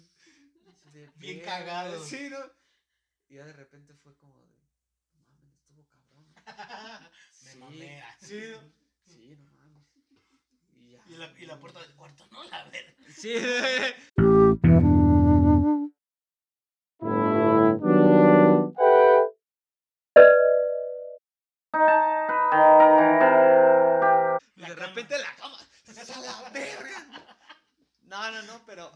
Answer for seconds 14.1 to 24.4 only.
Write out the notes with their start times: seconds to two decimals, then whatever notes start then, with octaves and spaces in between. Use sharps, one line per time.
14.18 A1 G4
14.64 E2 G2 B2 E3
14.82 D4
17.03 G1 A2 E4
17.81 D#3 F#3 G3 B3 D4
18.78 G4 A4 B4 E5 F#5 G5
20.16 B4 D5 D#5
21.74 D#4
21.88 A5
22.29 B4
22.52 D#3
22.80 A#4
22.98 E3
23.21 C3
24.02 G4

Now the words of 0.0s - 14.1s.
De Bien verga, cagados. Sí, ¿no? Y ya de repente fue como de, no mames, estuvo cabrón. Me Sí, mamé. Sí, ¿no? Sí, no mames. Y ya. Y la, y la puerta del cuarto, no la ver. Sí, de,